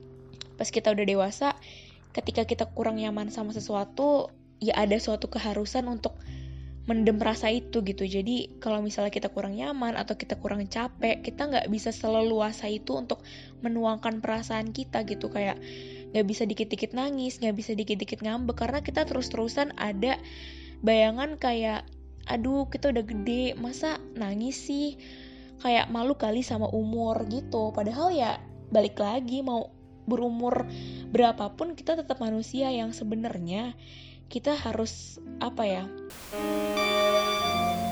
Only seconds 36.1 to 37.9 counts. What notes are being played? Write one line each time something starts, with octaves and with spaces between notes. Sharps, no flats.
G#3 D4 D#4
F#4 G4 D#5 D6
F#2 F3 A3 F5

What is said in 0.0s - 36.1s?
pas kita udah dewasa ketika kita kurang nyaman sama sesuatu ya ada suatu keharusan untuk mendem rasa itu gitu. Jadi kalau misalnya kita kurang nyaman atau kita kurang capek kita nggak bisa seleluasa itu untuk menuangkan perasaan kita gitu. Kayak nggak bisa dikit-dikit nangis nggak bisa dikit-dikit ngambek karena kita terus-terusan ada bayangan kayak aduh kita udah gede masa nangis sih? Kayak malu kali sama umur gitu. Padahal ya balik lagi mau berumur berapapun kita tetap manusia yang sebenarnya kita harus apa ya